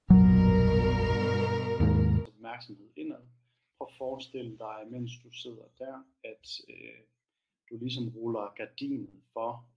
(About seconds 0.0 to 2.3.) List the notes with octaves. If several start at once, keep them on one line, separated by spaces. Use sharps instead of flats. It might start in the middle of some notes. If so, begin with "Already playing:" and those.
F1 A#1 G2 B2 F#3 A#4
D#2 G#2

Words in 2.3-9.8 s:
opmærksomhed indad. Prøv at forestille dig, mens du sidder der, at øh, du ligesom ruller gardinet for